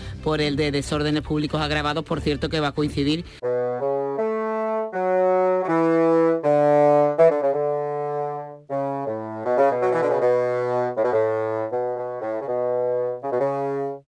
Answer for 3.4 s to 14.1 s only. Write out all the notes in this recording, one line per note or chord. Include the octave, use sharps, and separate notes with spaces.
B2
C#3
A3
F#3
F#3
E3
D3
E3
D3
C#3
D3
C#3
A2
B2
C#3
B2
F#3
E3
D3
C#3
B2
A2
B2
A2
B2
B2
A2
C#3
B2
C#3
B2
C#3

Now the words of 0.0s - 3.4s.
por el de desórdenes públicos agravados, por cierto que va a coincidir